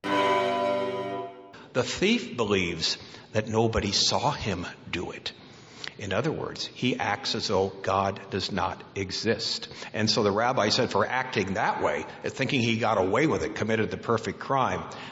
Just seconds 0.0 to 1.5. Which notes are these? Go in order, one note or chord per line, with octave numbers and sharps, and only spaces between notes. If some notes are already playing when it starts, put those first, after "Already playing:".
G2 B2